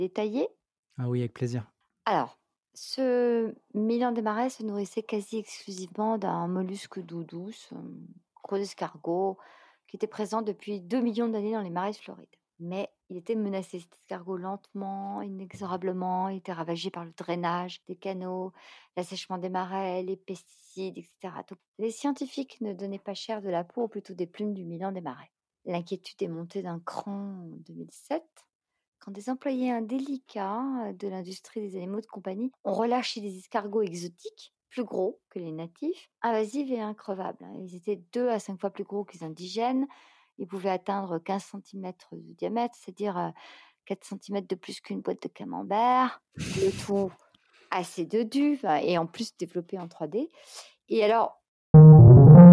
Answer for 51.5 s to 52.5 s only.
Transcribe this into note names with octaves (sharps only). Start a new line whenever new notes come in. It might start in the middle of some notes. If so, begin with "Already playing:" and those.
D#3
A#2
B2
C#3
D#3
F3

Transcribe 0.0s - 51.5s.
détailler? Ah oui, avec plaisir. Alors, ce Milan des marais se nourrissait quasi exclusivement d'un mollusque d'eau douce, gros escargot, qui était présent depuis 2 millions d'années dans les marais de Floride. Mais il était menacé, cet escargot, lentement, inexorablement. Il était ravagé par le drainage des canaux, l'assèchement des marais, les pesticides, etc. les scientifiques ne donnaient pas cher de la peau, ou plutôt des plumes du Milan des marais. L'inquiétude est montée d'un cran en 2007, quand des employés indélicats de l'industrie des animaux de compagnie ont relâché des escargots exotiques plus gros que les natifs, invasifs et increvables. Ils étaient deux à cinq fois plus gros que les indigènes, il pouvait atteindre 15 cm de diamètre, c'est-à-dire 4 euh, cm de plus qu'une boîte de camembert, le tout assez de du, et en plus développé en 3D. Et alors,